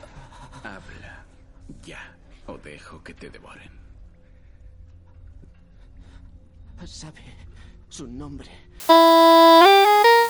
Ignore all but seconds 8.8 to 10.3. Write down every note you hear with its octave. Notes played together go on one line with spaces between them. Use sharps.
E4
F4
G4
G#4
A#4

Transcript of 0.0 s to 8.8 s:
Habla. Ya. O dejo que te devoren. Sabe su nombre.